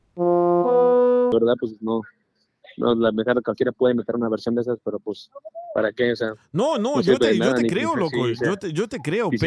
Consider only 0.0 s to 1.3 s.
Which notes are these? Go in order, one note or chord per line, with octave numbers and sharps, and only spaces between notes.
F3
B3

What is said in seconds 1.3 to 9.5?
verdad pues no, no, la verdad cualquiera puede meter una versión de esas, pero pues para qué, o sea. No, no, no yo te, yo te creo, loco. sí, o sea, yo, te, yo te creo, dice,